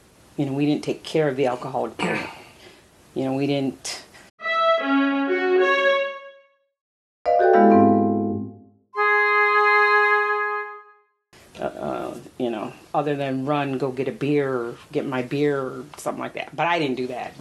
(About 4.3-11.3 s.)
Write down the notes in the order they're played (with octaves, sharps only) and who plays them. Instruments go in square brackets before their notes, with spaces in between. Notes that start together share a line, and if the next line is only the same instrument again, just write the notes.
[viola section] E5
C#4
F#4
C#5
[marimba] B4 D5 D#5 F5
F#4 G4 A4 D5 G5
G#3 B3 E4 G4 A4 F5
G#2 C4 F5
[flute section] G#4 C6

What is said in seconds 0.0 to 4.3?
you know we didn't take care of the alcoholic you know we didn't